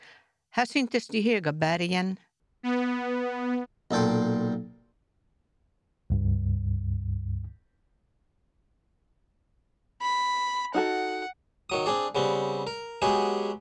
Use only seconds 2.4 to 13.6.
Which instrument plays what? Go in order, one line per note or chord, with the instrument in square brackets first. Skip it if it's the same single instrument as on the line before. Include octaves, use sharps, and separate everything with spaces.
[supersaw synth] B3
[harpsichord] B1 A#2 A4 G5 C6
[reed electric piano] C#2 G2
[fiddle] B5
[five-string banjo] D#4 F#4 A4 [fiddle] F#5
[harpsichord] D#3 F#3 D#6
C4 D4 G#4 D5
C#3 G3 B3 C4
A#4
F#3 G#3 B3 G4 G#4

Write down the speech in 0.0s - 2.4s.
Här syntes de höga bergen,